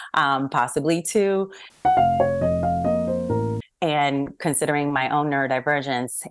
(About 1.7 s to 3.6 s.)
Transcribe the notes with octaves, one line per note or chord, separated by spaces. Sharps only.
F#5
F1 F5
C#5
F2 D#5
F5
A#3 D#5
C5
A1 A#4